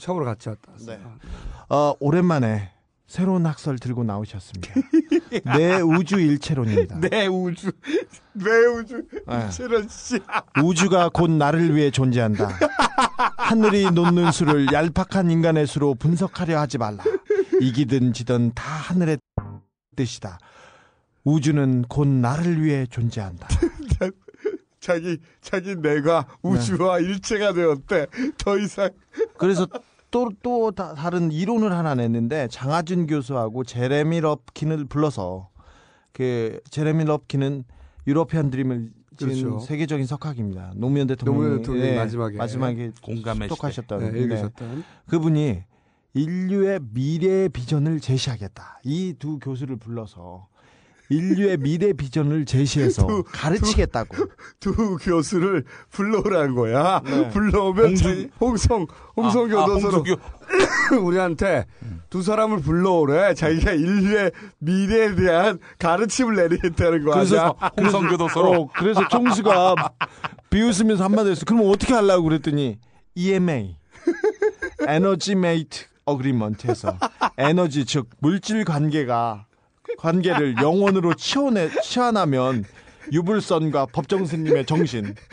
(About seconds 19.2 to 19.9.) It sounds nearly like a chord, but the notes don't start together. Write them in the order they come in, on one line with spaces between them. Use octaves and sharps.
G2 A#3 D3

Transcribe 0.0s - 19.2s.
처음으로 같이 왔다. 네. 어, 오랜만에 새로운 학설 들고 나오셨습니다. 내 우주 일체론입니다. 내 우주, 내 우주, 네. 최런 씨. 우주가 곧 나를 위해 존재한다. 하늘이 놓는 수를 얄팍한 인간의 수로 분석하려 하지 말라. 이기든 지든 다 하늘의